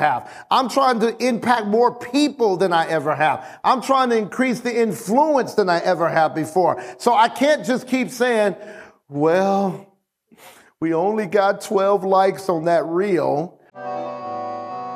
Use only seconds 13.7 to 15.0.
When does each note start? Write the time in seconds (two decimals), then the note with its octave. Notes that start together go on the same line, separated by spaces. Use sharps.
13.74 C3 G3 B3 G4
13.84 F#4
13.95 E4
14.04 F#4
14.21 A2 G3 B3
14.68 C3 F#3 B3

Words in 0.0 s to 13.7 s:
have. I'm trying to impact more people than I ever have. I'm trying to increase the influence than I ever have before. So I can't just keep saying, well, we only got 12 likes on that reel.